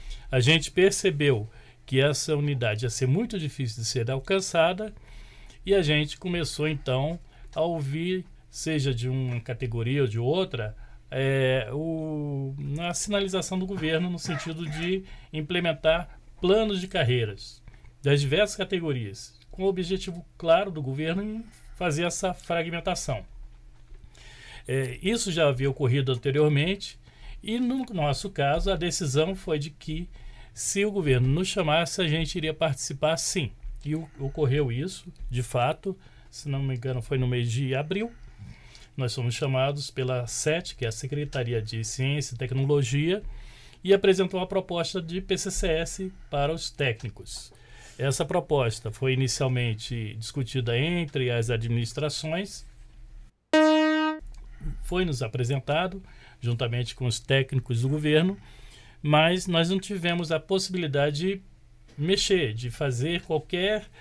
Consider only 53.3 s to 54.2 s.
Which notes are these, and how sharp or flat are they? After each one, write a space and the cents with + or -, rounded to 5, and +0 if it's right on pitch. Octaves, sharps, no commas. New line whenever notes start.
D#4 -5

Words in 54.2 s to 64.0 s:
foi nos apresentado juntamente com os técnicos do governo, mas nós não tivemos a possibilidade de mexer, de fazer qualquer